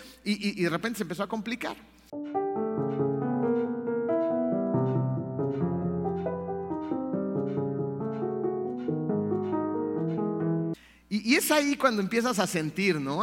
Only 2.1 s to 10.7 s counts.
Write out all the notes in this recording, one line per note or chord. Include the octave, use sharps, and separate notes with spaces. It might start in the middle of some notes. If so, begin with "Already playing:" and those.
D4
G4
A3
C#3
C#3
B3
A#3
A#3
A#3
E4
B3
G3
C3
C3
C3
C#3
F2
F2
G4
B4
G4
D#4
C4
G3
C#3
C#3
C#3
A3
F#4
F#4
B3
D#3
G#2
F#4
D#4
A#3
E3
G#3
E3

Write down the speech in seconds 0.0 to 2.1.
y de repente se empezó a complicar.